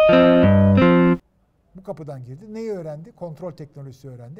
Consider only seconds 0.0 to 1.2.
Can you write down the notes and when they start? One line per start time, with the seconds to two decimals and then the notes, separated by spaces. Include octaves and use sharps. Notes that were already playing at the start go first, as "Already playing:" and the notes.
Already playing: D#5
0.09 F3 C4
0.43 G2
0.77 F3 C4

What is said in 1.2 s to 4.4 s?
Bu kapıdan girdi. Neyi öğrendi? Kontrol teknolojisi öğrendi.